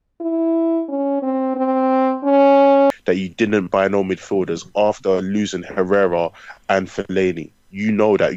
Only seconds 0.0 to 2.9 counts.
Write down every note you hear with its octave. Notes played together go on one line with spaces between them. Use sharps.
E4
C#4
C4
C4
C#4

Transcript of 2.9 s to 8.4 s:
that you didn't buy no midfielders after losing Herrera and Fellaini. You know that.